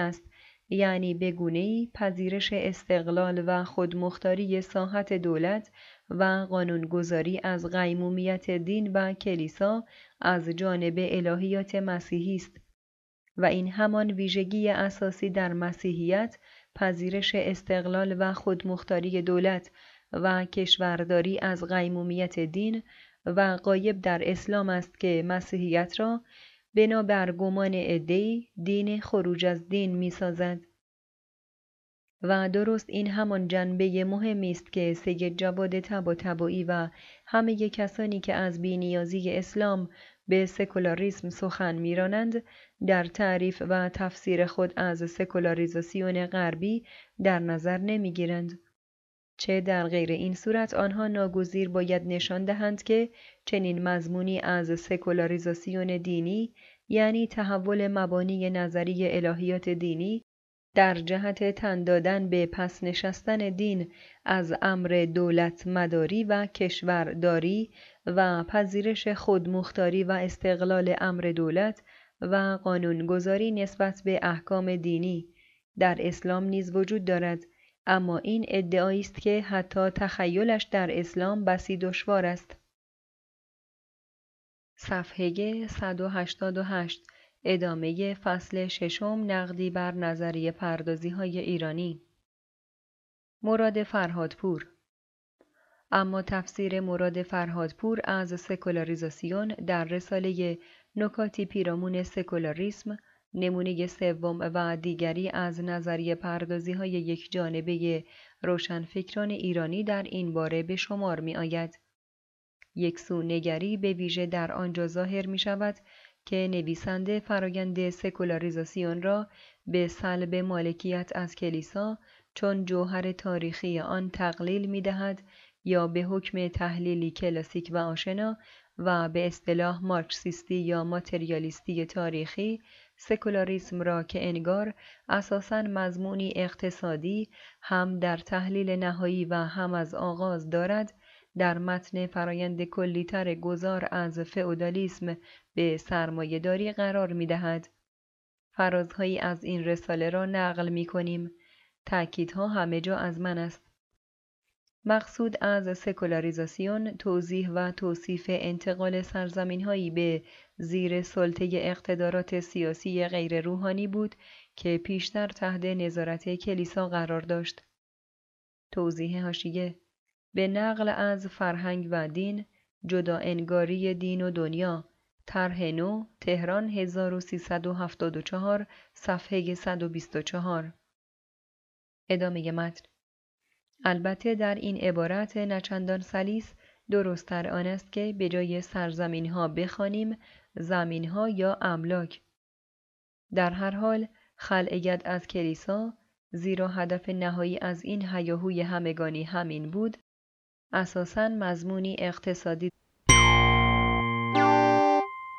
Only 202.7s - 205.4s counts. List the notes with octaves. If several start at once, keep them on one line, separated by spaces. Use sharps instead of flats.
A#1 A#2 C6 C7 G7
D4 G4